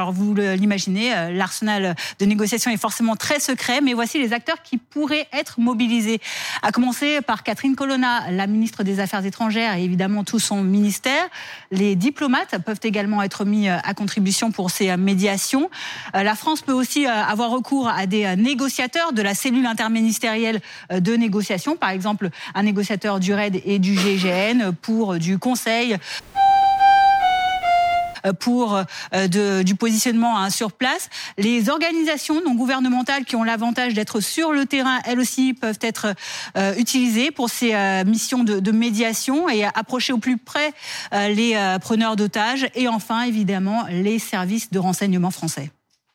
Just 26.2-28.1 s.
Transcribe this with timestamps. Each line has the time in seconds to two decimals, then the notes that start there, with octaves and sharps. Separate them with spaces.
26.36 G5
26.79 G5
27.21 F#5
27.63 F5